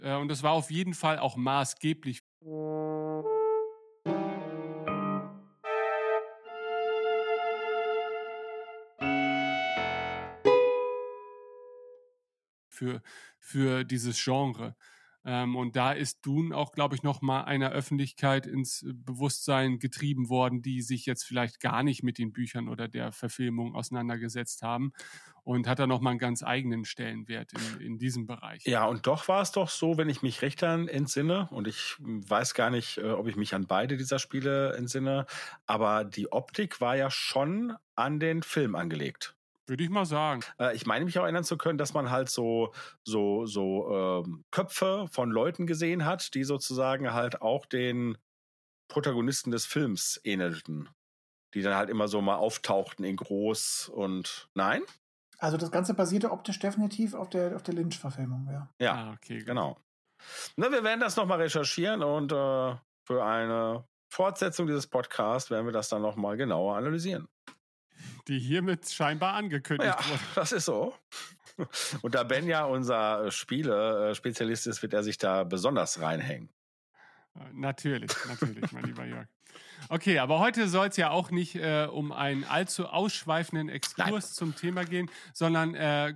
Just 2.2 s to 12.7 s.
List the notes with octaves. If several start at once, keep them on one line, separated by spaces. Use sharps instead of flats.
D#3
A4
E3 F#3 G3 D#4
D#3
D3 G3 D#5
A4 D#5 E5 G5 A5
A4 F5
C#3 E5 F#5 E7
F1
G#4 B4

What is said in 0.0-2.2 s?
Äh, und es war auf jeden Fall auch maßgeblich